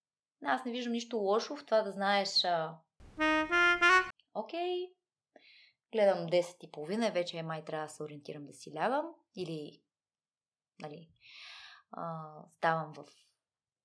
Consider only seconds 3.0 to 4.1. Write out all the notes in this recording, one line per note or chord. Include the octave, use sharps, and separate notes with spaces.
D#4
F4
F4
F#4